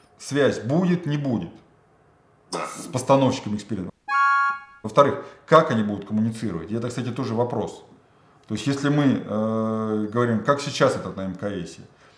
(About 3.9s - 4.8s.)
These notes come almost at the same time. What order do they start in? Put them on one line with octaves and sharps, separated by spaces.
G#5 C#6 F6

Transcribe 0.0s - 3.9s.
связь будет, не будет с постановщиками эксперимента.